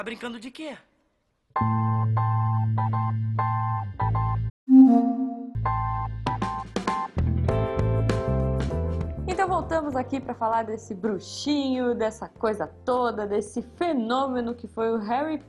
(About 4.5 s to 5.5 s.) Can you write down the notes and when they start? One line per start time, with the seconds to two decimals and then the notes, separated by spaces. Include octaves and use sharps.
4.68 C4
4.86 A#3